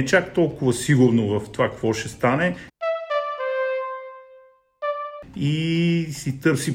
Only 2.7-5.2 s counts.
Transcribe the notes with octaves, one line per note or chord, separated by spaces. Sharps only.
E5
D5
C5
D5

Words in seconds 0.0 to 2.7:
е чак толкова сигурно в това какво ще стане